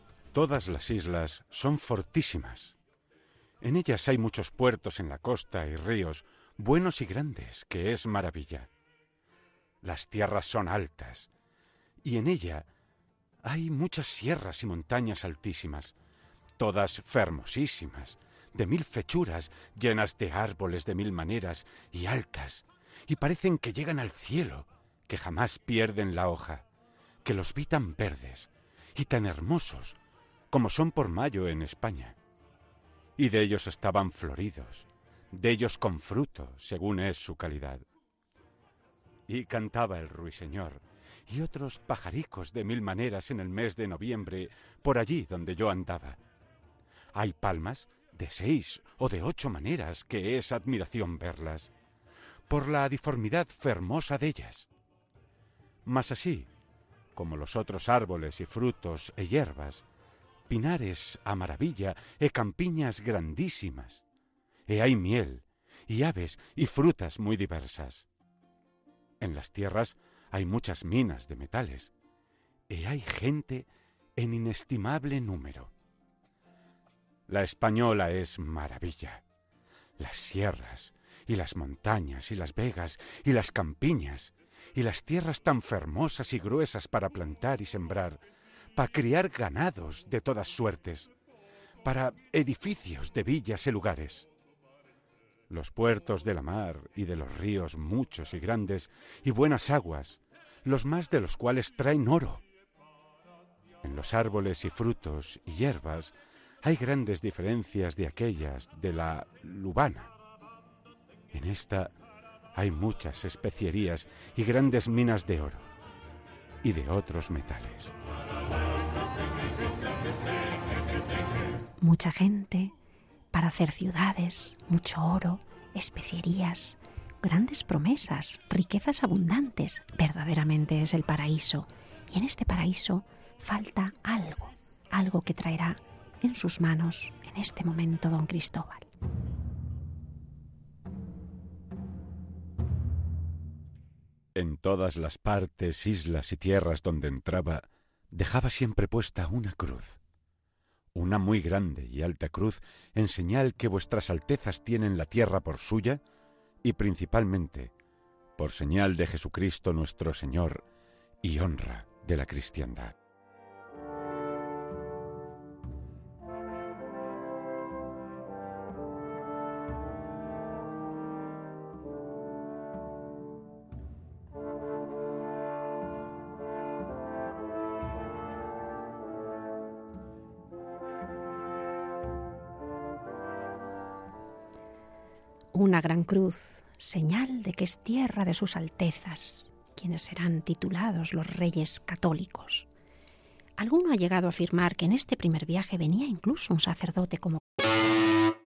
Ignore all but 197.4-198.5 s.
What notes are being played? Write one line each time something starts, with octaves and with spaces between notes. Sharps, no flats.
E4 C#5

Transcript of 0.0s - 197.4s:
Todas las islas son fortísimas. En ellas hay muchos puertos en la costa y ríos, buenos y grandes, que es maravilla. Las tierras son altas, y en ella hay muchas sierras y montañas altísimas, todas fermosísimas, de mil fechuras, llenas de árboles de mil maneras y altas, y parecen que llegan al cielo, que jamás pierden la hoja, que los vi tan verdes y tan hermosos como son por mayo en España. Y de ellos estaban floridos, de ellos con fruto, según es su calidad. Y cantaba el ruiseñor, y otros pajaricos de mil maneras en el mes de noviembre, por allí donde yo andaba. Hay palmas de seis o de ocho maneras que es admiración verlas, por la diformidad fermosa de ellas. Mas así, como los otros árboles y frutos e hierbas, pinares a maravilla e campiñas grandísimas, e hay miel, y aves y frutas muy diversas. En las tierras hay muchas minas de metales, e hay gente en inestimable número. La española es maravilla. Las sierras, y las montañas, y las vegas, y las campiñas, y las tierras tan fermosas y gruesas para plantar y sembrar, para criar ganados de todas suertes, para edificios de villas y lugares. Los puertos de la mar y de los ríos muchos y grandes, y buenas aguas, los más de los cuales traen oro. En los árboles y frutos y hierbas hay grandes diferencias de aquellas de la lubana. En esta hay muchas especierías y grandes minas de oro y de otros metales. Mucha gente para hacer ciudades, mucho oro, especierías, grandes promesas, riquezas abundantes. Verdaderamente es el paraíso. Y en este paraíso falta algo, algo que traerá en sus manos en este momento don Cristóbal. En todas las partes, islas y tierras donde entraba, dejaba siempre puesta una cruz. Una muy grande y alta cruz en señal que vuestras altezas tienen la tierra por suya y principalmente por señal de Jesucristo nuestro Señor y honra de la cristiandad. Una gran cruz, señal de que es tierra de sus altezas, quienes serán titulados los reyes católicos. Alguno ha llegado a afirmar que en este primer viaje venía incluso un sacerdote como